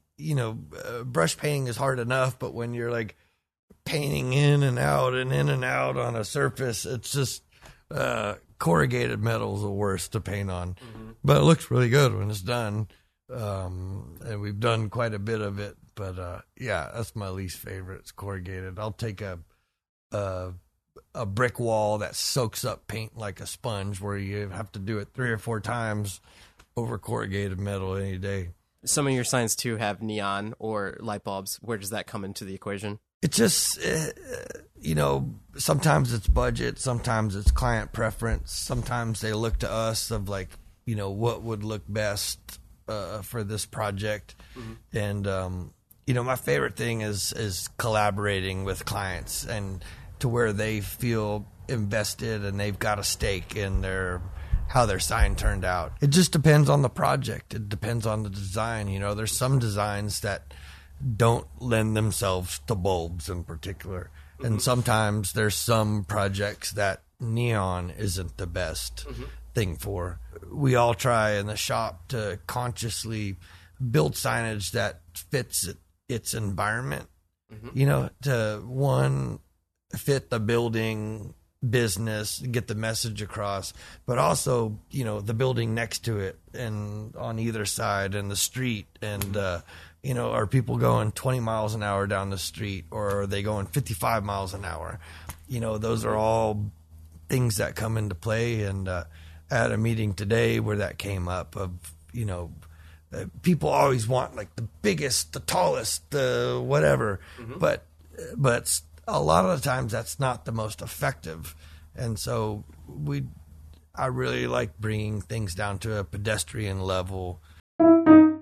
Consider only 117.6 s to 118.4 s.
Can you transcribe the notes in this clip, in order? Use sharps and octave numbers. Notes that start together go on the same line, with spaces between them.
E4
D#4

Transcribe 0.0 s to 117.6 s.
you know, uh, brush painting is hard enough, but when you're like painting in and out and in and out on a surface, it's just uh, corrugated metal is the worst to paint on. But it looks really good when it's done. Um, and we've done quite a bit of it, but uh, yeah, that's my least favorite. It's corrugated. I'll take a, a a brick wall that soaks up paint like a sponge, where you have to do it three or four times over corrugated metal any day. Some of your signs too have neon or light bulbs. Where does that come into the equation? It just, uh, you know, sometimes it's budget, sometimes it's client preference, sometimes they look to us of like, you know, what would look best uh, for this project, and um, you know, my favorite thing is is collaborating with clients and to where they feel invested and they've got a stake in their how their sign turned out. It just depends on the project. It depends on the design. You know, there's some designs that don't lend themselves to bulbs in particular. And sometimes there's some projects that neon isn't the best thing for. We all try in the shop to consciously build signage that fits it, its environment. You know, to one fit the building business, get the message across, but also, you know, the building next to it and on either side and the street and uh, you know, are people going 20 miles an hour down the street or are they going 55 miles an hour? You know, those are all things that come into play and uh, Had a meeting today where that came up of, you know, uh, people always want like the biggest, the tallest, the whatever, but but a lot of the times that's not the most effective, and so we, I really like bringing things down to a pedestrian level